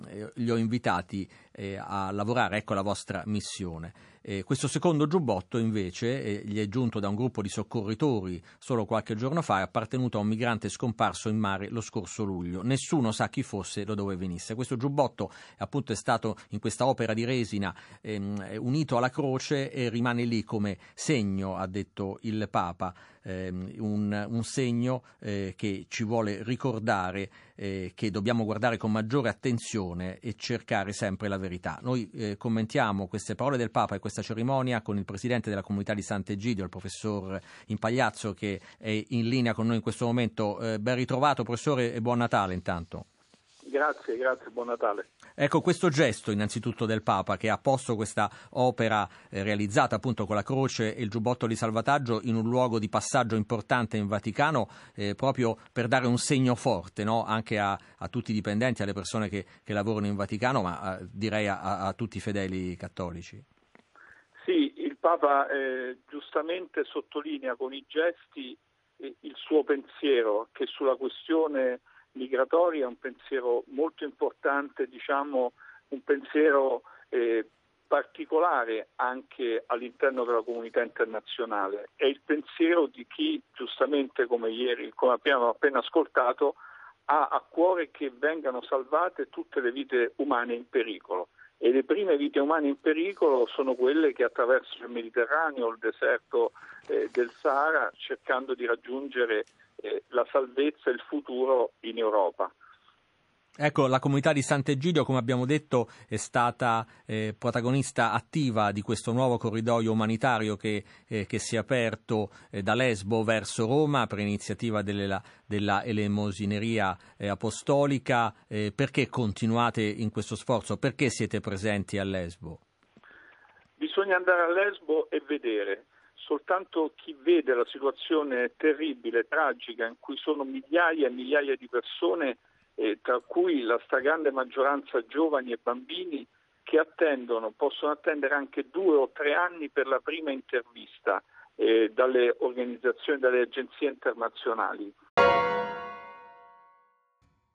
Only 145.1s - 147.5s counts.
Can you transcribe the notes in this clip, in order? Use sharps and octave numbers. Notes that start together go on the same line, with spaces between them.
B4 C#5 F5 A#5 B5 C#6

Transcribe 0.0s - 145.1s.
li ho invitati eh, a lavorare, ecco la vostra missione. Eh, questo secondo giubbotto invece eh, gli è giunto da un gruppo di soccorritori solo qualche giorno fa, è appartenuto a un migrante scomparso in mare lo scorso luglio. Nessuno sa chi fosse da dove venisse. Questo giubbotto appunto è stato in questa opera di resina ehm, unito alla croce e rimane lì come segno, ha detto il Papa, ehm, un, un, segno eh, che ci vuole ricordare eh, che dobbiamo guardare con maggiore attenzione e cercare sempre la verità. Noi eh, commentiamo queste parole del Papa e questa cerimonia con il presidente della comunità di Sant'Egidio, il professor Impagliazzo, che è in linea con noi in questo momento. Eh, ben ritrovato, professore, e buon Natale intanto. Grazie, grazie, buon Natale. Ecco questo gesto innanzitutto del Papa che ha posto questa opera eh, realizzata appunto con la croce e il giubbotto di salvataggio in un luogo di passaggio importante in Vaticano eh, proprio per dare un segno forte no? anche a, a, tutti i dipendenti, alle persone che, che lavorano in Vaticano, ma a, eh, direi a, a tutti i fedeli cattolici. Papa eh, giustamente sottolinea con i gesti eh, il suo pensiero che sulla questione migratoria è un pensiero molto importante, diciamo un pensiero eh, particolare anche all'interno della comunità internazionale. È il pensiero di chi, giustamente come ieri, come abbiamo appena ascoltato, ha a cuore che vengano salvate tutte le vite umane in pericolo e le prime vite umane in pericolo sono quelle che attraversano il Mediterraneo, il deserto eh, del Sahara, cercando di raggiungere eh, la salvezza e il futuro in Europa. Ecco, la comunità di Sant'Egidio, come abbiamo detto, è stata eh, protagonista attiva di questo nuovo corridoio umanitario che, eh, che si è aperto eh, da Lesbo verso Roma per iniziativa della, della elemosineria eh, apostolica. Eh, perché continuate in questo sforzo? Perché siete presenti a Lesbo? Bisogna andare a Lesbo e vedere. Soltanto chi vede la situazione terribile, tragica, in cui sono migliaia e migliaia di persone eh, tra cui la stragrande maggioranza giovani e bambini che attendono, possono attendere anche due o tre anni per la prima intervista eh, dalle organizzazioni, dalle agenzie internazionali.